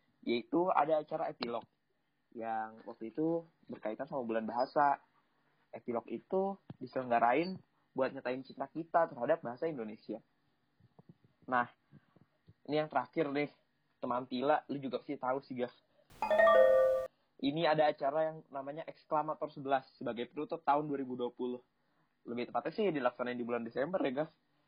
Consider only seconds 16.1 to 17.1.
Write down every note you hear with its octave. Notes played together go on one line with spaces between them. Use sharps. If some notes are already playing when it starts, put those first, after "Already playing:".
A5
D#5
E5
D6
C5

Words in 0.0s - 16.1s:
yaitu ada acara epilog yang waktu itu berkaitan sama bulan bahasa. Epilog itu diselenggarain buat nyatain cinta kita terhadap bahasa Indonesia. Nah, ini yang terakhir nih, teman Tila, lu juga pasti tahu sih, guys